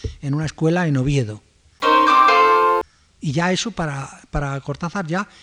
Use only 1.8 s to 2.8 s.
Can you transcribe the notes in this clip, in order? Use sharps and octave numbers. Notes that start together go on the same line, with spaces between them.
C#4 D#4 A#4 C5
C4 A#4 D6 G6
F4 A4 C5 F5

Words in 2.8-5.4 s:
y ya eso para, para Cortázar ya